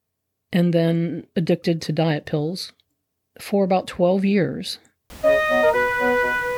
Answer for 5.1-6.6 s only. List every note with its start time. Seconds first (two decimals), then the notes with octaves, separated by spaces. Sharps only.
5.24 C#3 D#5
5.49 F#3 B3
5.63 A#4
5.73 B2 B4
5.99 F#3 B3
6.23 B2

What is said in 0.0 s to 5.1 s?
and then addicted to diet pills for about 12 years